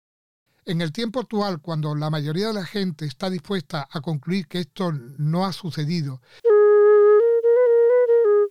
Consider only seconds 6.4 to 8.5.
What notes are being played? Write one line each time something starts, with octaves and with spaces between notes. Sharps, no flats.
A#4
G#4
A#4
A#4
B4
A#4
B4
A#4
G#4